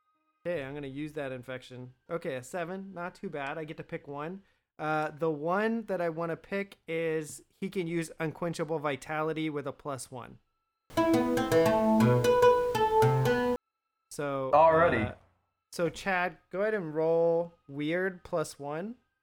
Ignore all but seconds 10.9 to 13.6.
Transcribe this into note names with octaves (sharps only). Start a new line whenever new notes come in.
E4
B3
C4
E3
A3
B2
B4
B4
A4
C3
B3